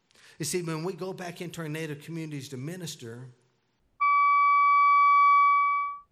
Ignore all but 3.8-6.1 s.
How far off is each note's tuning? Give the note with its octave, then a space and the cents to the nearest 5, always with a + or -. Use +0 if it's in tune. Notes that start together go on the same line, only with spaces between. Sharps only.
D6 -45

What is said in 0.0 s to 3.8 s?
You see, when we go back into our native communities to minister,